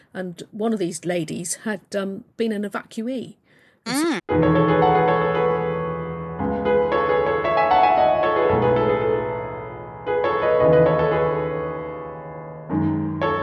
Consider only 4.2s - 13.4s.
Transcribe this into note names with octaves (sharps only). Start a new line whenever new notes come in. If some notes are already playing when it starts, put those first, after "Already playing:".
E1 E2 D#3 G#4 B4
A4 C#5
A4 C#5
G#4 B4
F#5 A5
G#4 B4
A4 C#5
A4
G#4 B4
C#2 C#3 G#3 B3
G#4 B4
A4 C#5
G#4 B4
A4 C#5
C#5 E5
E5 G#5
F#5 A5
E5 G#5
D#5 F#5
A4 C#5
G#4 B4
B1 A2 G#3 B3 A4
G#4 B4
A4
G#4
A4
G#4 B4
A4 C#5
B4 D#5
D#2 C#3 E3 B4 D#5
B4 D#5
A4 C#5
A4
G#4 B4
F#2 D#3 G#3
A4 C#5